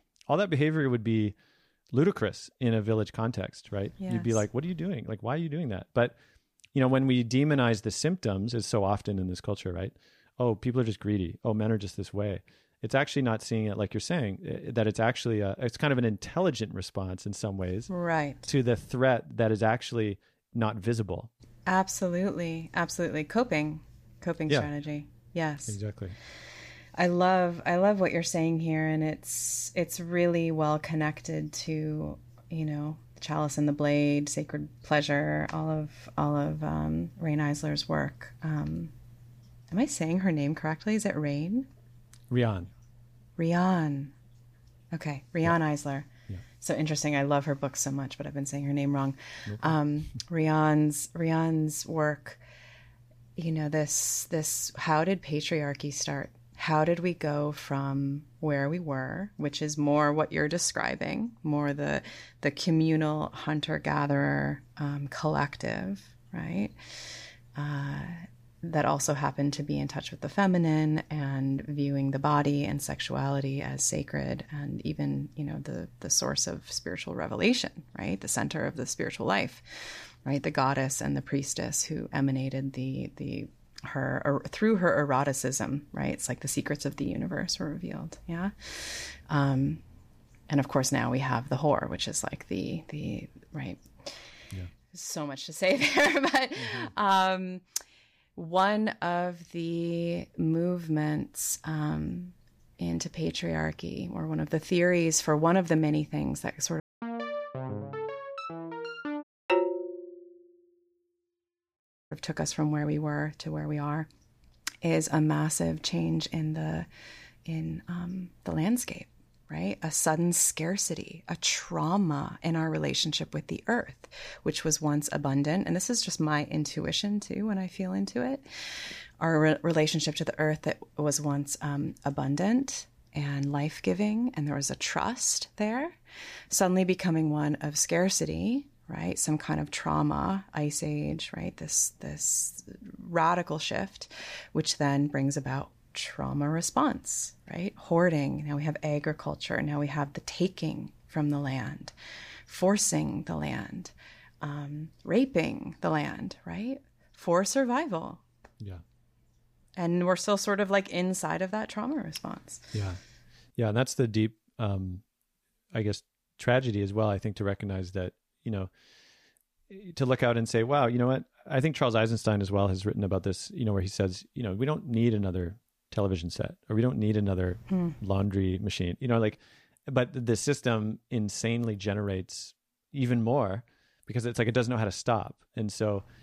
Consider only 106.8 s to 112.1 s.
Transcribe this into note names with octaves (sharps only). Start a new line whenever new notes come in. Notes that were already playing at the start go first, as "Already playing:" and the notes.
A#3
D5
C3
G#2
C#3
A4
C#5
E6
E3
A#4
F6
D4
F4 F#4 C5 C#5 A#5